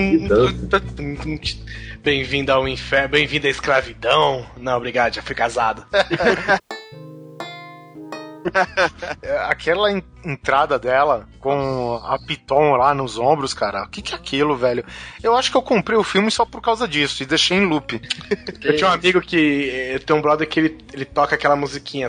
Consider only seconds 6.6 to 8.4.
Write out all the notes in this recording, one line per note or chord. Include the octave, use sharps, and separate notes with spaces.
A4
C3 D#3 C5
F4
D#4 G#4
A4 D#5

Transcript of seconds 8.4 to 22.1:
É, Aquela en- entrada dela com a Piton lá nos ombros, cara. O que, que é aquilo, velho? Eu acho que eu comprei o filme só por causa disso e deixei em loop. Eu tinha um amigo que eh, tem um brother que ele, ele toca aquela musiquinha,